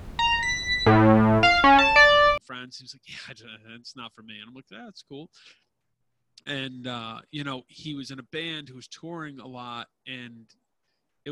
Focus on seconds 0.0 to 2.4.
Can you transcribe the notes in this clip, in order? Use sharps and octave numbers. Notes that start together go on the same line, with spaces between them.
A#5
B6
A2
F5
C#4
A5
D5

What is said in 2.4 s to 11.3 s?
friends. He was like yeah it's not for me. And i'm like that's cool. And uh, you know he was in a band who was touring a lot and it